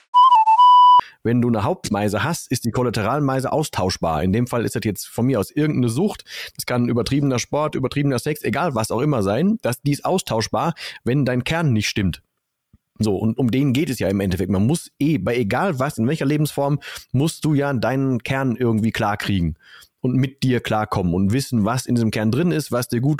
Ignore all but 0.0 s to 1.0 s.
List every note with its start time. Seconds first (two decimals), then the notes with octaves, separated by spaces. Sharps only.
0.15 B5
0.24 C6
0.30 B5
0.35 A5
0.46 A5
0.58 B5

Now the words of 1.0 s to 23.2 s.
Wenn du eine Hauptmeise hast, ist die Kollateralmeise austauschbar. In dem Fall ist das jetzt von mir aus irgendeine Sucht. Das kann übertriebener Sport, übertriebener Sex, egal was auch immer sein. dass die ist austauschbar, wenn dein Kern nicht stimmt. So, und um den geht es ja im Endeffekt. Man muss eh, bei egal was, in welcher Lebensform, musst du ja deinen Kern irgendwie klar kriegen und mit dir klarkommen und wissen, was in diesem Kern drin ist, was dir gut